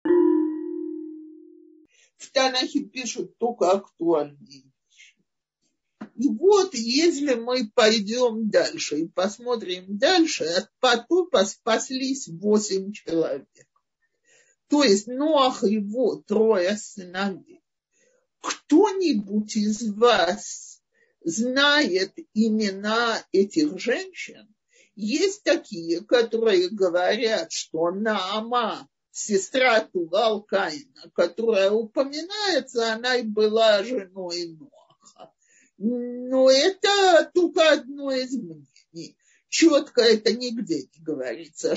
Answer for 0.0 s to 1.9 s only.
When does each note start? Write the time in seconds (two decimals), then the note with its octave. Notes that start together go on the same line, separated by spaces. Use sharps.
0.05 D#4 F4